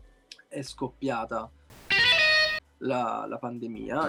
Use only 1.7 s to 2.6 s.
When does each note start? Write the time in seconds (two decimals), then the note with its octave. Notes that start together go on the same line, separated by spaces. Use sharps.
1.92 G4
1.98 A#4
2.05 B4
2.12 E5
2.19 D#5